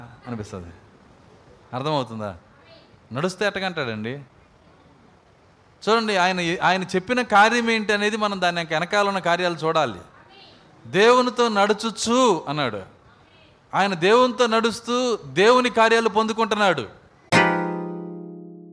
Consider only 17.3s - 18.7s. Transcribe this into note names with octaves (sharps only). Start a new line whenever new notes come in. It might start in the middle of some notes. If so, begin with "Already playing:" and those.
F3 G#3 D#4 F4 G4 B4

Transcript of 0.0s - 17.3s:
అనిపిస్తుంది. అర్థమవుతుందా? నడుస్తే ఎట్టగంటాడండి చూడండి ఆయన ఆయన చెప్పిన కార్యం ఏంటి అనేది మనం దాని వెనకాల ఉన్న కార్యాలు చూడాలి. దేవునితో నడుచుచు అన్నాడు. ఆయన దేవునితో నడుస్తూ దేవుని కార్యాలు పొందుకుంటున్నాడు.